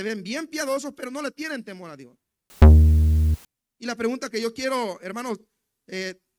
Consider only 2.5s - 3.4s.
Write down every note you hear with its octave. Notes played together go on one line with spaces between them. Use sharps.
D#2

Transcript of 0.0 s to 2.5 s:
ven bien piadosos, pero no le tienen temor a Dios.